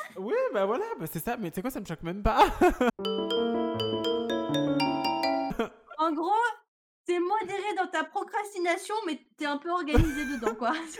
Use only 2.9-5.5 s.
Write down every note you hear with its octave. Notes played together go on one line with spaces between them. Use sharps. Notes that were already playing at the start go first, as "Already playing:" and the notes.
G3
A4
E4
A#4
A#3
E4
A2
A4
E4
A#4
A#3
E4 C#5
D3
C#5
C#4
G5 A#5
E4
E4 G5 A#5
C#4 E5 G5